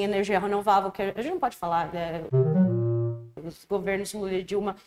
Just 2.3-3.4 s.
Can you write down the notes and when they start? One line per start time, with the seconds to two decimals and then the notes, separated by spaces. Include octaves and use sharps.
2.33 C3
2.43 D#3
2.54 F#3
2.65 A#2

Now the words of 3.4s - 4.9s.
os governos Lula e Dilma